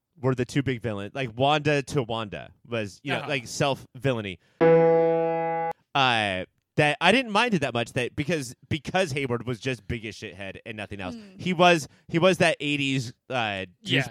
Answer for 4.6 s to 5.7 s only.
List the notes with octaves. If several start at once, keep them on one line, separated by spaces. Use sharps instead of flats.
E3